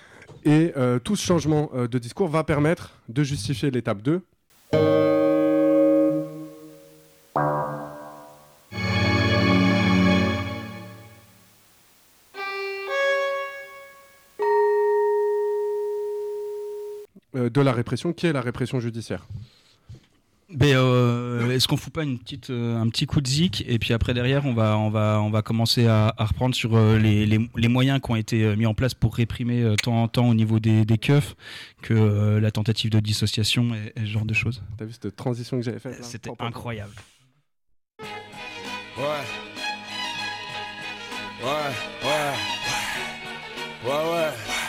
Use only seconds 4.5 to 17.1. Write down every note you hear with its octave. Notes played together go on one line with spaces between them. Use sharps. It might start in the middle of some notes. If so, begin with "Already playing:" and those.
D#3 C#5
D2
F#2 A2 D5 G#5 C#6 C#7
G4
C#5
G#4 A#5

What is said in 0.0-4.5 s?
Et tout ce changement de discours va permettre de justifier l'étape 2